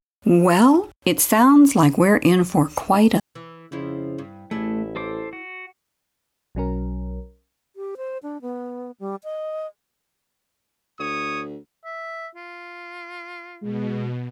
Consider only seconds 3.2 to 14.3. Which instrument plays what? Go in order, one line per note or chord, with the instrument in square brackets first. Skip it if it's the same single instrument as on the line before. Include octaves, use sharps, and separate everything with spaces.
[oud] E3
[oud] F2 F3 E4 [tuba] C#3
[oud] G2
[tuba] A1 [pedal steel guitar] A3 [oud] E4 G#4 D5
[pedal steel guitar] A4 C5 D6
F#4
[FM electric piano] B1 F#3 C#4 A#4
[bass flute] G4
C5
D4
B3
G3
D#5
[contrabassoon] D2 [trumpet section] C#5 D#6
[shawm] E5
F4
[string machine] B2 [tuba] G#3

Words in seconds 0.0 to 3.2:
Well, it sounds like we're in for quite a